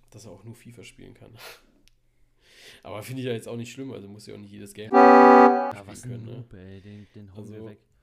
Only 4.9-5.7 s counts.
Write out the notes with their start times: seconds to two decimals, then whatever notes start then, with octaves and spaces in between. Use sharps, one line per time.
4.93 B3 C#4 G4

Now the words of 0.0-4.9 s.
dass er auch nur FIFA spielen kann. Aber finde ich ja jetzt auch nicht schlimm, also muss ja auch nicht jedes Game